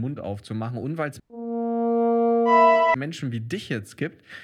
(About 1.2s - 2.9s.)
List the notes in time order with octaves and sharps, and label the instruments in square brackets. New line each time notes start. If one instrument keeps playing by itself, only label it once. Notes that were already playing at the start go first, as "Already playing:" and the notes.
[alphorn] A#3
[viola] E5 B5